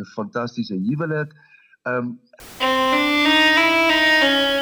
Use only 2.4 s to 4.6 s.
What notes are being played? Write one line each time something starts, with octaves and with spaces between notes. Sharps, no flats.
C4
D4
D#4
E4
D#4
C#4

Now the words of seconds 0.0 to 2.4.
'n fantastiese huwelik. Ehm um,